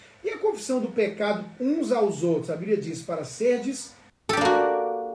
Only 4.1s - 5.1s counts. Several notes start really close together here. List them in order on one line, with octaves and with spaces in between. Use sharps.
A4 G4 D4 A#3 F#4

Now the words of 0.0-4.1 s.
E a confissão do pecado uns aos outros, a Bíblia diz, para serdes